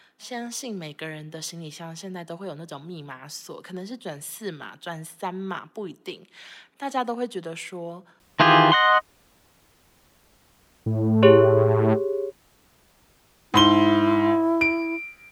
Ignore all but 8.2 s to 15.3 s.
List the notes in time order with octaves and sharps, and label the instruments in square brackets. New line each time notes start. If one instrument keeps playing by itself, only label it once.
[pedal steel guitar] D#3 E3 F4 G4 G#4
D#5 F#5 C6
[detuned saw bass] A2
[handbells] G4 G#4 C#5
[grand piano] G#2 C6 G7 [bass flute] E4
[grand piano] D7